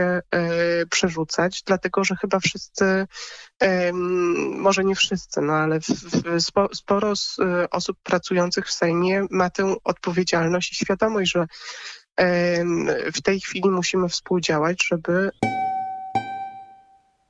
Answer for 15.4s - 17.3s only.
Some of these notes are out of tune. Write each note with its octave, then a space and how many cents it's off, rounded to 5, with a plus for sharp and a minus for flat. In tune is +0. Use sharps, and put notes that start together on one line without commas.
G5 -45
G5 -15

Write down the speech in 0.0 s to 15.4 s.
e, przerzucać, dlatego że chyba wszyscy, e, może nie wszyscy, no ale w, w, spo, sporo z, e, osób pracujących w Sejmie ma tę odpowiedzialność i świadomość, że w tej chwili musimy współdziałać, żeby